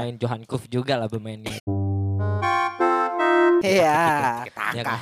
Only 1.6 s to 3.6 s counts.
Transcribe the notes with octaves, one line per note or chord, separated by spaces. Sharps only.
G2
G#3
F4 G5 C#6
C4 F4 A4 C5
D#4 E5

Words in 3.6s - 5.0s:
Iya. Ya kan?